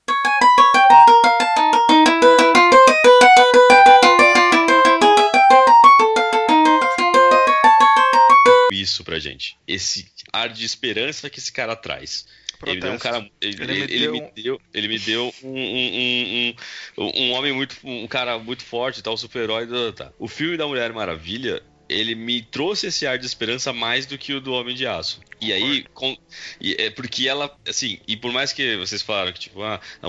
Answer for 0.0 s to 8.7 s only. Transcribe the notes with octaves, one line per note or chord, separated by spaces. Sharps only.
C#5
G#5
B5
C#5
G5
A#5
A#4
F5
A5
D#4
A#4
D#4
E4
B4
E4
F4
C5
D#5
B4
F#5
B4
B4
G5
B4
F4
D5
F4
E4
C5
E4
G#4
E5
G5
C5
A#5
C#6
A4
F5
A4
D#4
C5
F5
F4
C5
D#5
C#5
A5
C#5
C5
A#5
C#6
B4